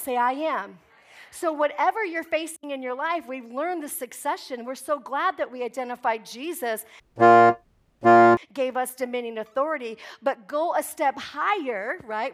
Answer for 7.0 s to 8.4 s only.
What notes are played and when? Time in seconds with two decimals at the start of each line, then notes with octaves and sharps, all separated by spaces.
7.18 A#2 A#3 F4
8.04 A#2 A#3 F4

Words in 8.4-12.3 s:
gave us dominion authority, but go a step higher, right?